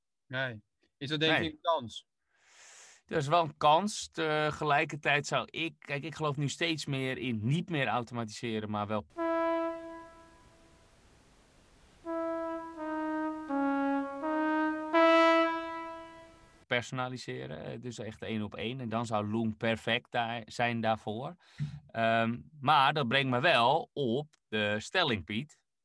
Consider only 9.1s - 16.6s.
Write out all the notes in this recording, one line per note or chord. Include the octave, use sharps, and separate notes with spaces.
E4
E4
D#4
C#4
D#4
E4